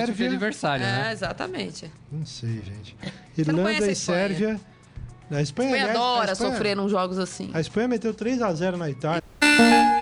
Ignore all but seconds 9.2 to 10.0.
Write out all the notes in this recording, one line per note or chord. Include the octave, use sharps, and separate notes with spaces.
D4
A#3
G#5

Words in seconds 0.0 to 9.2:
mesmo tipo de adversário, é, né? exatamente. Não sei, gente. Irlanda e Sérvia a Espanha, a Espanha adora a Espanha, sofrer nos jogos assim. A Espanha meteu 3x0 na Itália.